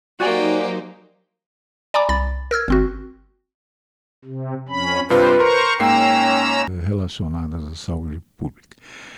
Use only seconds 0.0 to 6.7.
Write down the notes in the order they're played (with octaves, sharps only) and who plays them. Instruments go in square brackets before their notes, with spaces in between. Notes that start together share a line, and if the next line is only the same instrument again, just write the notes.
[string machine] F#3 D#4 C5 [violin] A#3 G4 [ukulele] F#4 D5 G#5
[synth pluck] D5 G#5 A#5 B5 D6
C2 B5 A6
A#4 E6 F6 G#6
G1 C4 F#4
[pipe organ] C3
F2 C#4 B5
[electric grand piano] G2 C3 F4 [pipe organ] G4 C5 [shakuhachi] B4
[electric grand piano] A#4 C6 [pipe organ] C5 A#5 C#6
[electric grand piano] G#2 A#3 C7 [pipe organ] C#4 A#5 E6 [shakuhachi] G5